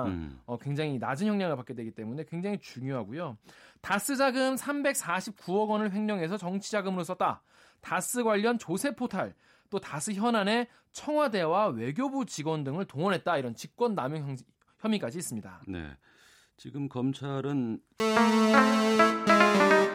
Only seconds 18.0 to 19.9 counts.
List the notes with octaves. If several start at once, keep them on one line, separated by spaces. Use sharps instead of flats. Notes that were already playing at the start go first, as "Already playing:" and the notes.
Already playing: A3
A#3
C#4
C4
E4
G#3 E4
F4
G3
D4
D#4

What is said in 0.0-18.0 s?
음. 어, 굉장히 낮은 형량을 받게 되기 때문에 굉장히 중요하고요. 다스 자금 349억 원을 횡령해서 정치 자금으로 썼다. 다스 관련 조세 포탈, 또 다스 현안에 청와대와 외교부 직원 등을 동원했다. 이런 직권 남용 혐의까지 있습니다. 네. 지금 검찰은